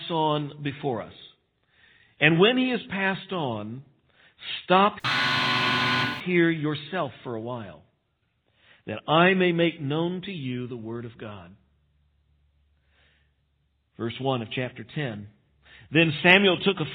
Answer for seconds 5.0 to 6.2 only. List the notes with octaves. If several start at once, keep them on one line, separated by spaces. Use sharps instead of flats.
B2 D3